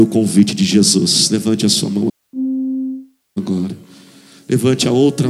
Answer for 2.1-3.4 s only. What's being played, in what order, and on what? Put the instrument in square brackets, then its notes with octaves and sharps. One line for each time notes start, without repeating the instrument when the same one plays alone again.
[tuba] C4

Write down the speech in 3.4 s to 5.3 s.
agora. Levante a outra